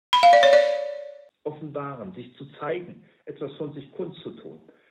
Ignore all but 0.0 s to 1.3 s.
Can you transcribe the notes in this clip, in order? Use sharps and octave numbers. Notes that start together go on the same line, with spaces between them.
B5
F5
D5
C#5
D5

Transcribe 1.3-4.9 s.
offenbaren, sich zu zeigen, etwas von sich kundzutun.